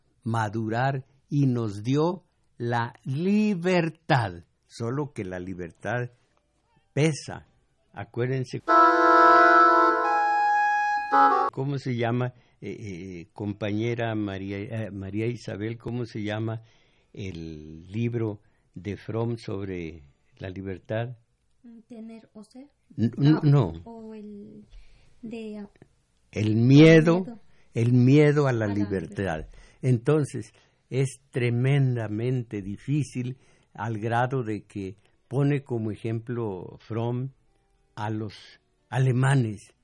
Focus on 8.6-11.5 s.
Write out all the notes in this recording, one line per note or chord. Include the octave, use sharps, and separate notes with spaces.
E4 F4 A4 B4
G#5
C#4 G#4 A4 B4
F#4 G4